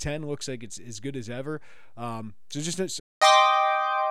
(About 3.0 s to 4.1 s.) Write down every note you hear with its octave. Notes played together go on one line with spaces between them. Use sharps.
D#5 G5 C6 D6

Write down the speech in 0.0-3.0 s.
Ten looks like it's as good as ever. Um, so just